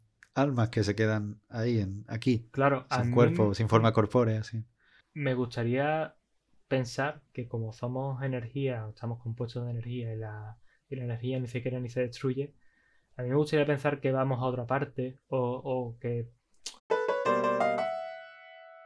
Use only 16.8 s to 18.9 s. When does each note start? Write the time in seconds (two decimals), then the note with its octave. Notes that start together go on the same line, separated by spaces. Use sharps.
16.90 A4 B4
17.08 B4 C#5
17.25 B2 G3 A#3 C5 D5
17.43 C5 D5
17.60 D#5 F5
17.78 E5 F#5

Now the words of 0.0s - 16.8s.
almas que se quedan ahí, en, aquí, claro, sin cuerpo, sin forma corpórea. Así. Me gustaría pensar que como somos energía, estamos compuestos de energía y la, y la energía ni se crea ni se destruye, a mí me gustaría pensar que vamos a otra parte o, o que